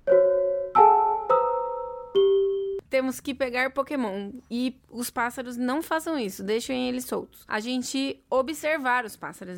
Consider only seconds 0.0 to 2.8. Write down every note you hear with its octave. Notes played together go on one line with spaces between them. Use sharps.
F#4 C5 C#5
G#4 A4 F#5 G#5 A5 E6
B4 C5 A#5 D#6 E6
G4 G7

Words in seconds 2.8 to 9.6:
Temos que pegar Pokémon. E os pássaros não façam isso, deixem eles soltos. A gente observar os pássaros.